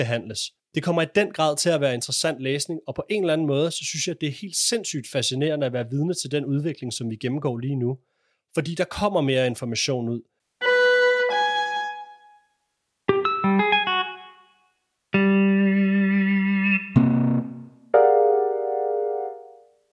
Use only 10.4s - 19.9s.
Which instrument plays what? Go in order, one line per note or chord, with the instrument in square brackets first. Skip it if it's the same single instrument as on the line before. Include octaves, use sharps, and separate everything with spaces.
[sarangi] B4
G#5
[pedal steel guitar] G4
E6
G3
G#4
G#5
F#4
[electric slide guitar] G3
[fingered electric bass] C3 A#3 C4
[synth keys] G4 G#4 A#4 D5 F5 F#5